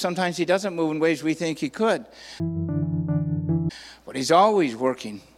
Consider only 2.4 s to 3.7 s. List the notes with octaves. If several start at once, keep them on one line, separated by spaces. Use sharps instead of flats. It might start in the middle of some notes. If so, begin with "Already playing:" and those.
Already playing: F#2 E3 E4
F#2
D3 D4
E3
D3 E3 D4
F#2
E3 E4